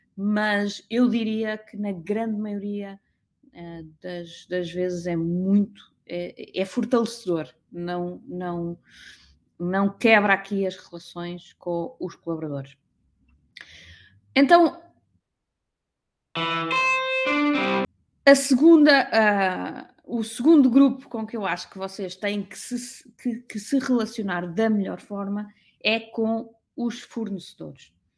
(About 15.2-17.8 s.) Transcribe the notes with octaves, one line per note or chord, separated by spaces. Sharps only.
E3
C5
D4
G3 C4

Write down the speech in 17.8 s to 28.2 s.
a segunda, uh, o segundo grupo com que eu acho que vocês têm que se, que, que se relacionar da melhor forma é com os fornecedores.